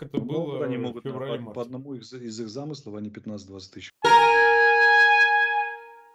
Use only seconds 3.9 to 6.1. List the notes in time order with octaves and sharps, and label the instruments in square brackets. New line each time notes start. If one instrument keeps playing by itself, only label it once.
[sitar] A#4 [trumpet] G#5